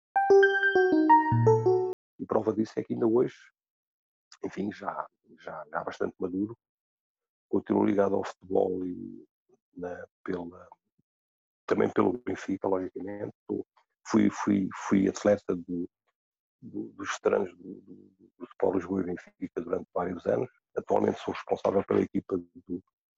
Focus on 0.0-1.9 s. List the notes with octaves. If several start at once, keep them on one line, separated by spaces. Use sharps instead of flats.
G5
G4
G6
G6
F#4
D#4
A#5
A#2
A4
F#4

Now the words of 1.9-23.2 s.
e prova disso é que ainda hoje, enfim, já, já, já bastante maduro, continuo ligado ao futebol e na, pela, também pelo Benfica, logicamente, fui, fui, fui atleta do, do, dos veteranos do, do, do Sport Lisboa e Benfica durante vários anos. Atualmente sou responsável pela equipa do,